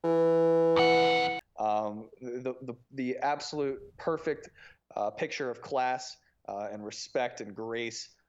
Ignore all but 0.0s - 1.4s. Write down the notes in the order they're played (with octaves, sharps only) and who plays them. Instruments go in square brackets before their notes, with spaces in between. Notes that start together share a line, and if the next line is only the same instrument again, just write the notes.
[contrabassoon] E3
[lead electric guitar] F2 F#5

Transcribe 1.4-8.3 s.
Um, the, the the absolute perfect uh, picture of class uh, and respect and grace.